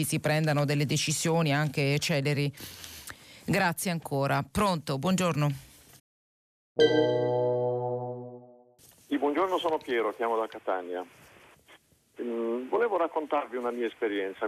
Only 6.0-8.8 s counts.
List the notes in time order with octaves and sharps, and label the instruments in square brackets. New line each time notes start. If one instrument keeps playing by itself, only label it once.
[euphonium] B2 [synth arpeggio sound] D#3 G6 B6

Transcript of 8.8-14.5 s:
Sì, buongiorno, sono Piero, chiamo da Catania. Mm, volevo raccontarvi una mia esperienza.